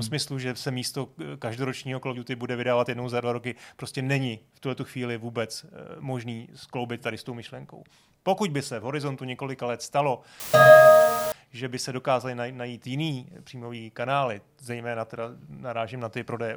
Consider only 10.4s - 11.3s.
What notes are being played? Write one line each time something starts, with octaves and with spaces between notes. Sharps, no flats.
A#3 D#5